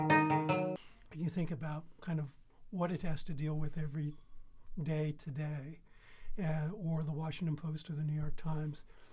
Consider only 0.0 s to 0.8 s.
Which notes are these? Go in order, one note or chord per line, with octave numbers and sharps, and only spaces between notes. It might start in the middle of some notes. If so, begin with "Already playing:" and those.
Already playing: D#3
D#4
D#3
F#3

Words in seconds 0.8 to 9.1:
you think about kind of what it has to deal with every day today, uh, or the Washington Post or the New York Times.